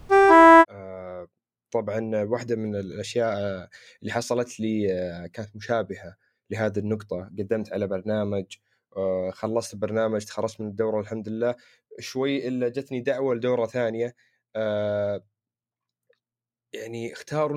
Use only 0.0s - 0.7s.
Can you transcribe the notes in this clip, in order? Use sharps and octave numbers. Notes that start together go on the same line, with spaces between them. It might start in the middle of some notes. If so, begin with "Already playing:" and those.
G4
E4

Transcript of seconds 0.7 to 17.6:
آه، طبعا واحدة من الأشياء اللي حصلت لي كانت مشابهة لهذه النقطة. قدمت على برنامج خلصت البرنامج تخرجت من الدورة الحمد لله. شوي إلا جتني دعوة لدورة ثانية يعني اختاروا